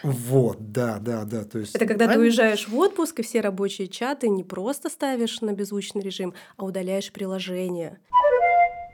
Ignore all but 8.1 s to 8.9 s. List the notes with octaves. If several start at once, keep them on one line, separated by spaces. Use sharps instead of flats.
B5
D5
B4
F5